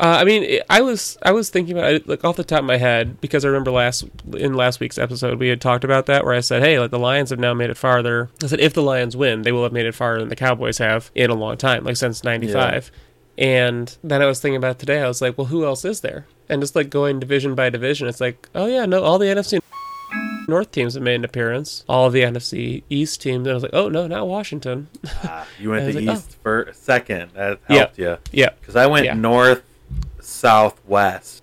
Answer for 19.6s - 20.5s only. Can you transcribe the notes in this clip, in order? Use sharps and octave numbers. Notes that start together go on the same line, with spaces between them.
C#6
G#3 A3 C4 D4 E6 G#6 C#7 D#7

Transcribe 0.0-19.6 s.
Uh, I mean, I was I was thinking about it like off the top of my head because I remember last in last week's episode we had talked about that where I said, hey, like the Lions have now made it farther. I said if the Lions win, they will have made it farther than the Cowboys have in a long time, like since '95. And then I was thinking about today. I was like, well, who else is there? And just like going division by division, it's like, oh yeah, no, all the NFC